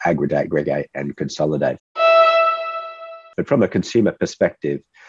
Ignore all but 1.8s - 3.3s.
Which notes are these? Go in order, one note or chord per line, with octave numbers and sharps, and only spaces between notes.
E5